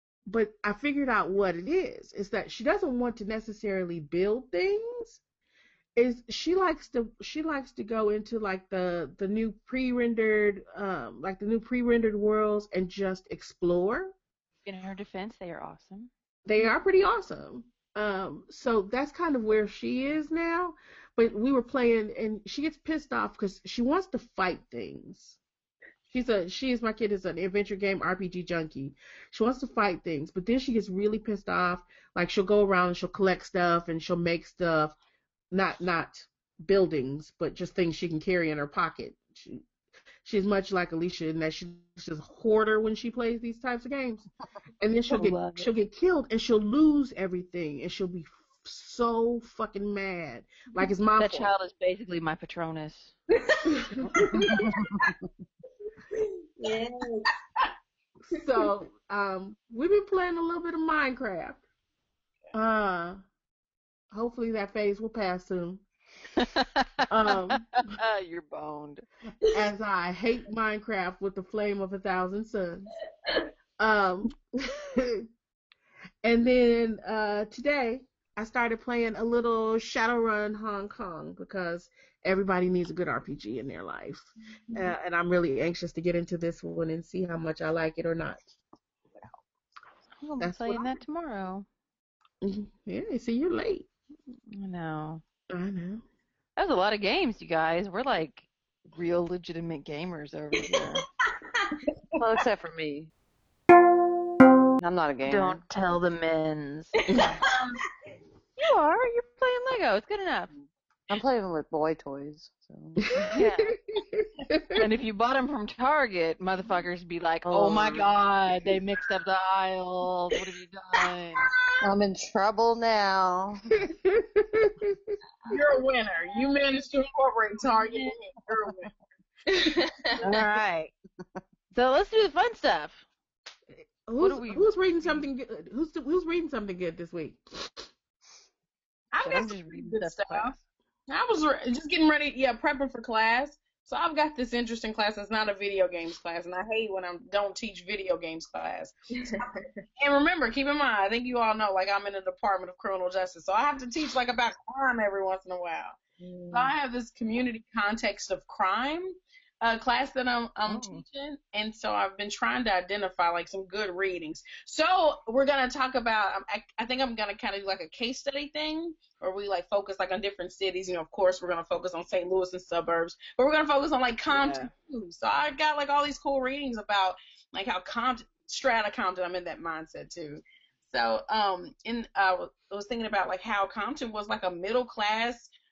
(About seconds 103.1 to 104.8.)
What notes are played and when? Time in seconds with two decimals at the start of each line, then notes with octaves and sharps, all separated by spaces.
103.69 F4
104.40 C4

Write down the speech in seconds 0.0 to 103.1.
but I figured out what it is. It's that she doesn't want to necessarily build things. Is she likes to she likes to go into like the the new pre-rendered um like the new pre-rendered worlds and just explore. In her defense, they are awesome. They are pretty awesome. Um, so that's kind of where she is now. But we were playing, and she gets pissed off because she wants to fight things. She's a she is my kid is an adventure game RPG junkie. She wants to fight things, but then she gets really pissed off. Like she'll go around and she'll collect stuff and she'll make stuff, not not buildings, but just things she can carry in her pocket. She, she's much like Alicia in that she, she's a hoarder when she plays these types of games, and then she'll get she'll get killed and she'll lose everything and she'll be so fucking mad, like it's my That fault. child is basically my Patronus. Yes. so um, we've been playing a little bit of Minecraft. Uh, hopefully that phase will pass soon. Um, You're boned. as I hate Minecraft with the flame of a thousand suns. Um, and then uh, today I started playing a little Shadowrun Hong Kong because everybody needs a good RPG in their life, uh, and I'm really anxious to get into this one and see how much I like it or not. I'm That's playing what- that tomorrow. Yeah, see, you're late. I know. I know. That was a lot of games, you guys. We're like real legitimate gamers over here. Well, except for me.